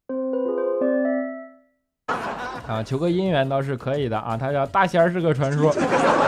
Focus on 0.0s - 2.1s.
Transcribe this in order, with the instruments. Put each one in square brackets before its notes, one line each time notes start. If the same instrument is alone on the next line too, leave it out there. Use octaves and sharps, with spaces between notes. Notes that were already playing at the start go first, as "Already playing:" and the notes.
[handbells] C4 C5
B4
F4 G#4
C5
C4 D5
E5